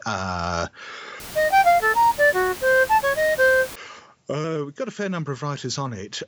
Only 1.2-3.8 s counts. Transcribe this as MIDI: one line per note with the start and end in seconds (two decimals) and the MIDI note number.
1.35 1.50 75
1.51 1.63 79
1.65 1.80 77
1.81 1.92 69
1.95 2.10 82
2.18 2.31 74
2.33 2.51 66
2.61 2.82 72
2.89 2.97 81
3.02 3.13 73
3.16 3.34 75
3.37 3.61 72